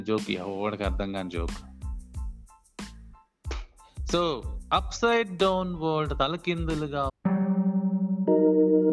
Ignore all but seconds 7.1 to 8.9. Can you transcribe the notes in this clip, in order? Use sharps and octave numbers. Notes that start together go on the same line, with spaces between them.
F#3 G3
F#3 D#4 A#4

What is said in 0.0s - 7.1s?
జోక్ ఎవరికి అర్థం కాని joke so upside down world తలకిందులుగా